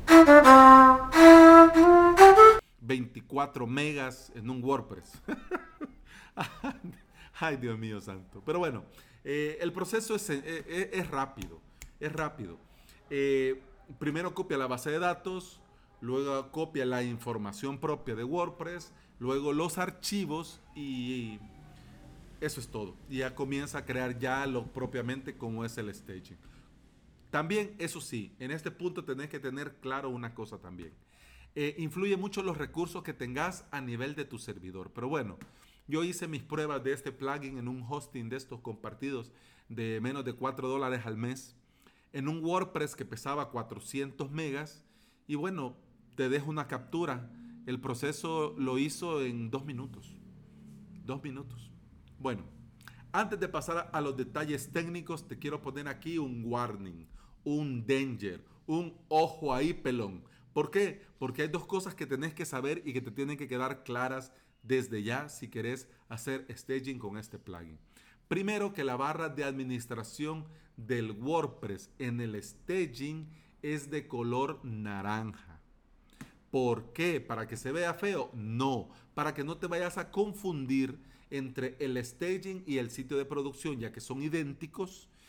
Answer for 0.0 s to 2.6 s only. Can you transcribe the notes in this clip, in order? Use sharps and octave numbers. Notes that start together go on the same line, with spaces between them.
E4
D4
C4
E4
E4
F4
G4
A4